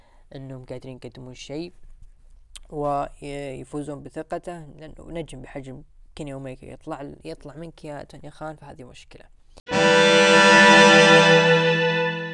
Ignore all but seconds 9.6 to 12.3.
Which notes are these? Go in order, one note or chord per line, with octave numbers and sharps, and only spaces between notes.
E3 G3 G#3 B4 A5